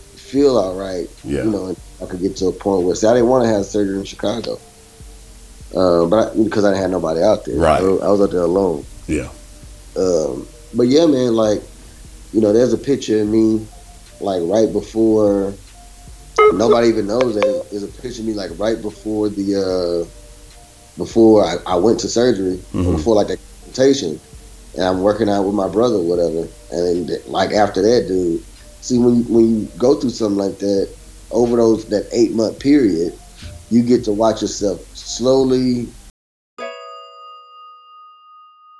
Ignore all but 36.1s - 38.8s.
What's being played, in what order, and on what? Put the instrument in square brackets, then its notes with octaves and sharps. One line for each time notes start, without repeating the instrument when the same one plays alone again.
[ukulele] B4 C#5 E5 [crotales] D#6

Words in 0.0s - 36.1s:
feel all right. Yeah. You know, I could get to a point where see I didn't want to have surgery in Chicago. Uh, but I, because I didn't have nobody out there, Right. I, I was out there alone. Yeah. Um, but yeah, man, like, you know, there's a picture of me, like right before. Nobody even knows that there's a picture of me, like right before the, uh, before I, I went to surgery, Mhm. before like the consultation, and I'm working out with my brother, whatever. And then, like after that, dude, see when when you go through something like that, over those that eight month period, you get to watch yourself slowly,